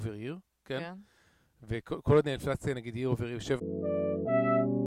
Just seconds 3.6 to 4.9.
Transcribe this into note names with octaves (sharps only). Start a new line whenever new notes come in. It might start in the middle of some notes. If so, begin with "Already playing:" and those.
Already playing: F#2 E3 A3
D5
B2 G3 C#4 E5